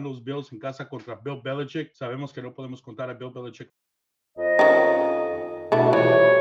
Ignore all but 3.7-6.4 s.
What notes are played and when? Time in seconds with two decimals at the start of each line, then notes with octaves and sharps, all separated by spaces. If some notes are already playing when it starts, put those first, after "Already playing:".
4.37 F2 D#5
4.59 D#3 C#4 D#4
5.72 B2 D3 A3 E4
5.93 E3 F3 G3 C#5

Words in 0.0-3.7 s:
los Bills en casa contra Bill Belichick. Sabemos que no podemos contar a Bill Belichick